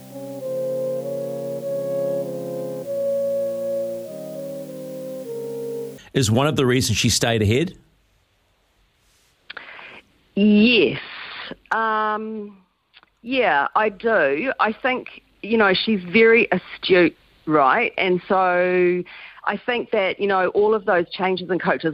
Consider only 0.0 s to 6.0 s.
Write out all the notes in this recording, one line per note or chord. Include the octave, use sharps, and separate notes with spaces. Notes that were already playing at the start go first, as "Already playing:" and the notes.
Already playing: C3 G3
C#4
C#3 F3 A#3 C5
C#5
C#3 F3 G#3 C4 C#5
C5
A#2 F3 A#3 C#5
D#3 G3 C4 D#5
C#5
C5
C#3 G#3 C4 A#4